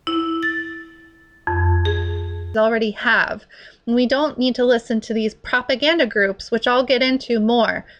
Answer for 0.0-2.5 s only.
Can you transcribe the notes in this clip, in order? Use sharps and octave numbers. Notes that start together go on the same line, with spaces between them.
E4
A6
F2
G#4